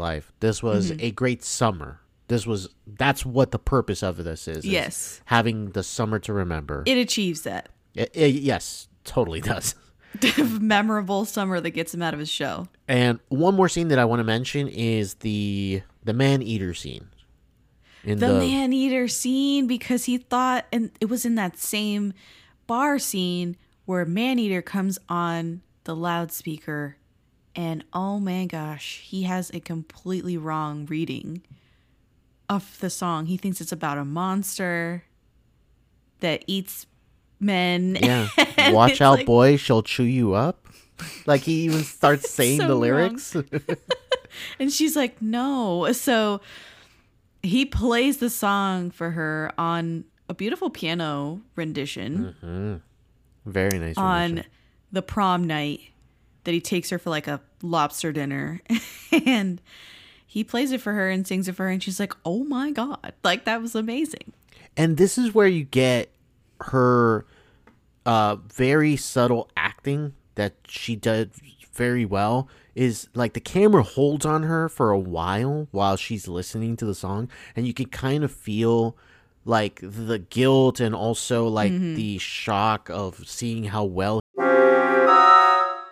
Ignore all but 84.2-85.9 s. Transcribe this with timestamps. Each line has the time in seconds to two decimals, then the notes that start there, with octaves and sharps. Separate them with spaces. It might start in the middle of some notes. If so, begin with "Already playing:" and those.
84.38 F3 C4 C#4 F#4 G4
85.07 F4 F#4 C#5 A#5 D#6 E6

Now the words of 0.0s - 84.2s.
life. This was Mm-hmm. a great summer. This was that's what the purpose of this is. is Yes. having the summer to remember. It achieves that It- it- yes, totally does. memorable summer that gets him out of his show. And one more scene that I want to mention is the the man eater scene. In the, man eater scene because he thought and it was in that same bar scene where man eater comes on the loudspeaker and oh my gosh he has a completely wrong reading of the song he thinks it's about a monster that eats men yeah, watch out, like- boy, she'll chew you up. Like he even starts saying so the lyrics. and she's like no so he plays the song for her on a beautiful piano rendition mm-hmm. Very nice. on rendition. The prom night that he takes her for like a lobster dinner. And he plays it for her and sings it for her and she's like oh my god. Like that was amazing. And this is where you get her uh very subtle acting that she did very well is like the camera holds on her for a while while she's listening to the song and you can kind of feel like the guilt and also like the shock of seeing how well